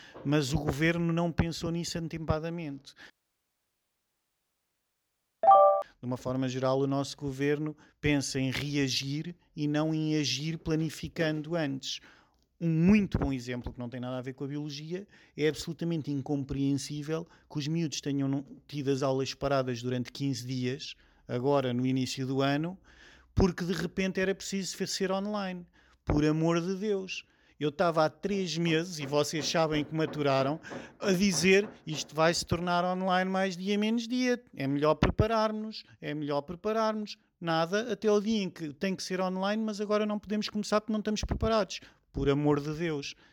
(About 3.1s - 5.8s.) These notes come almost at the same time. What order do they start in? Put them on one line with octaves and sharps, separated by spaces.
E5 G5 D6 D5